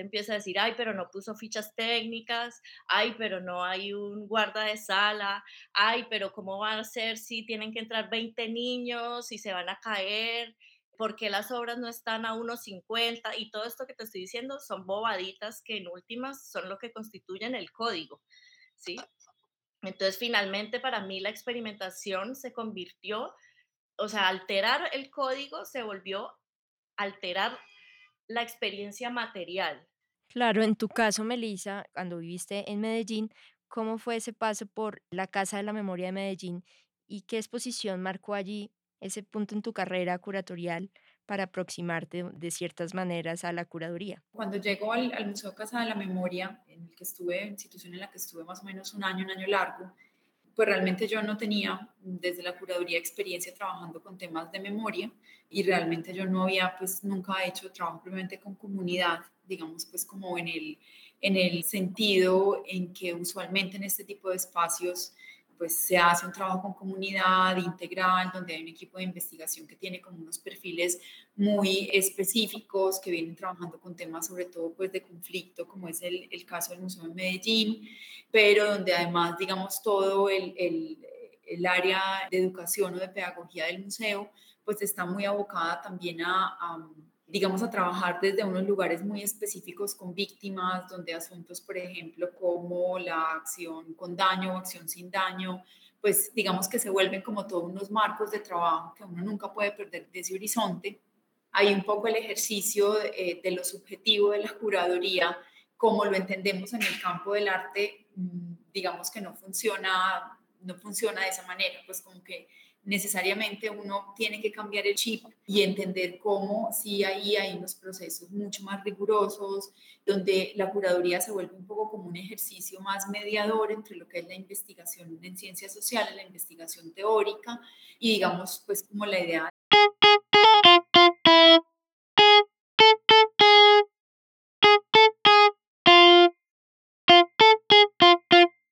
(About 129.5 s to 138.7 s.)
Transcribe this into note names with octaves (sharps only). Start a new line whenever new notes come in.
G#4
G#4
G#4
A4
G#4
F4
F4
E4
G#4
A4
A4
G#4
G#4
A4
G#4
F4
F4
A4
G#4
F4
F4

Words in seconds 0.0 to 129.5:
empieza a decir, ay, pero no puso fichas técnicas, ay, pero no hay un guarda de sala, ay, pero ¿cómo va a ser si tienen que entrar 20 niños y se van a caer? por qué las obras no están a 1.50 y todo esto que te estoy diciendo son bobaditas que en últimas son lo que constituyen el código, ¿sí? Entonces, finalmente para mí la experimentación se convirtió, o sea, alterar el código se volvió alterar la experiencia material. Claro, en tu caso, Melissa, cuando viviste en Medellín, ¿cómo fue ese paso por la Casa de la Memoria de Medellín y qué exposición marcó allí ese punto en tu carrera curatorial para aproximarte de ciertas maneras a la curaduría? Cuando llego al, Museo Casa de la Memoria, en el que estuve, institución en la que estuve más o menos un año, un año largo, pues realmente yo no tenía desde la curaduría experiencia trabajando con temas de memoria y realmente yo no había pues nunca hecho trabajo simplemente con comunidad, digamos pues como en el, en el sentido en que usualmente en este tipo de espacios pues se hace un trabajo con comunidad integral, donde hay un equipo de investigación que tiene como unos perfiles muy específicos, que vienen trabajando con temas sobre todo pues de conflicto, como es el, el caso del Museo de Medellín, pero donde además, digamos, todo el, el, el área de educación o de pedagogía del museo, pues está muy abocada también a, a digamos, a trabajar desde unos lugares muy específicos con víctimas, donde asuntos, por ejemplo, como la acción con daño o acción sin daño, pues digamos que se vuelven como todos unos marcos de trabajo que uno nunca puede perder de ese horizonte. Hay un poco el ejercicio de, de lo subjetivo de la curaduría, como lo entendemos en el campo del arte, mm, digamos que no funciona, no funciona de esa manera, pues como que necesariamente uno tiene que cambiar el chip y entender cómo si ahí hay unos procesos mucho más rigurosos, donde la curaduría se vuelve un poco como un ejercicio más mediador entre lo que es la investigación en ciencias sociales, la investigación teórica y digamos pues como la idea